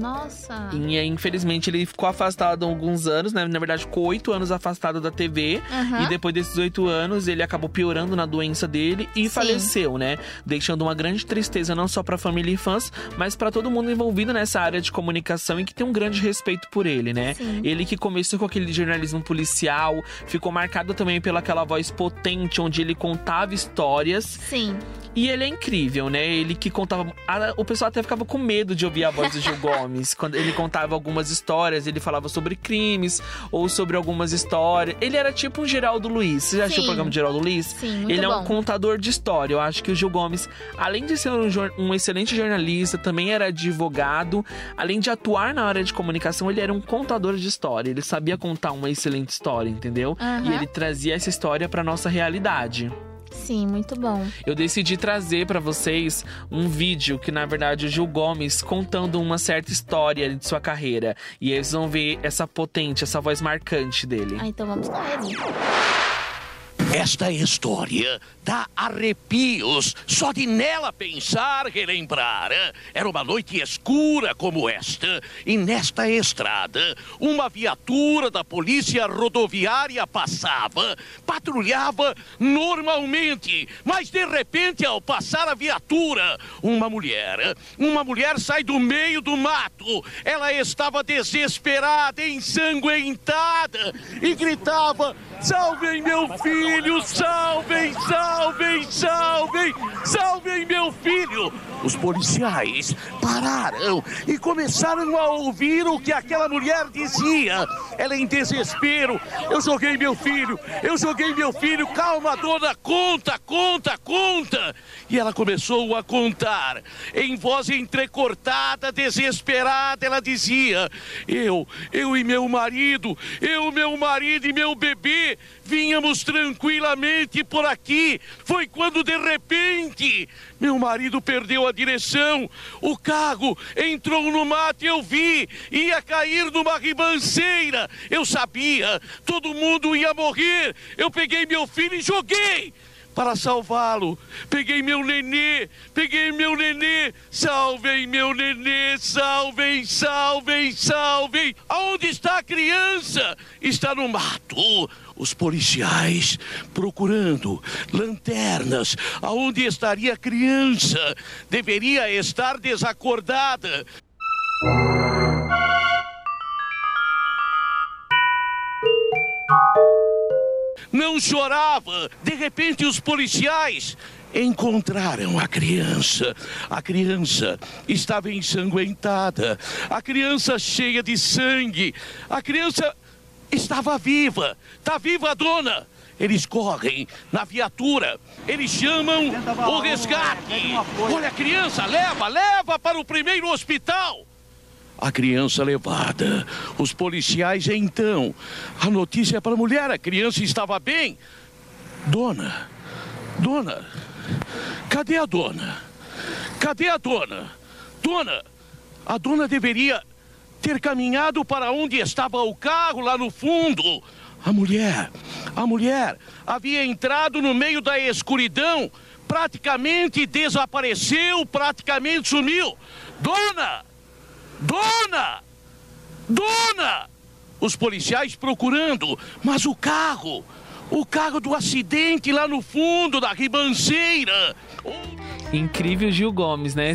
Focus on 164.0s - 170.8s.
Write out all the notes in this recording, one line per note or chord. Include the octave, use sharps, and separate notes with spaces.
E6
D#2 B2 C7
F5 C#6 F#6
D6
E6
G#6
D7
D#6
F6
F6
F#7
D6
D#6
E6
B5 F#6 A#6 D7 E7 F#7
A4 A#4 F7
F#5 D7
G5 G#5 C6 C#6 D#6 F#6
A4 D#5
C5